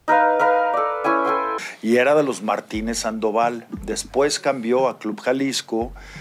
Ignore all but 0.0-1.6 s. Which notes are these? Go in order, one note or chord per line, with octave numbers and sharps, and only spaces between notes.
D#4 A#4 B4 F5
A#4 B4 F5 A#5
A4 D5
C#4 E4 G5 G#5
A4 G5 G#5 C6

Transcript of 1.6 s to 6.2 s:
Y era de los Martínez Sandoval. Después cambió a Club Jalisco